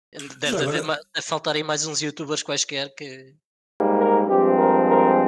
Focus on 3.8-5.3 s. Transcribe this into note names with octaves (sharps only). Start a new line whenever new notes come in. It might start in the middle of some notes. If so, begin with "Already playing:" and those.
Already playing: G#2 G3 A#3
A#4
G2 F3 G#3 C4 G4
A#4
A#4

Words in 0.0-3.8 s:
Deve haver, faltarem mais uns youtubers quaisquer que.